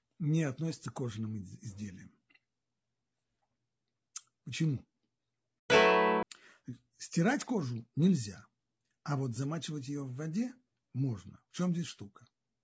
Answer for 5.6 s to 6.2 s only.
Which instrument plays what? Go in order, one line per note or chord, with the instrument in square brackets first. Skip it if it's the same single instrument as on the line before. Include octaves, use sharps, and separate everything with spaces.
[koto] F#3 A3 E4 B4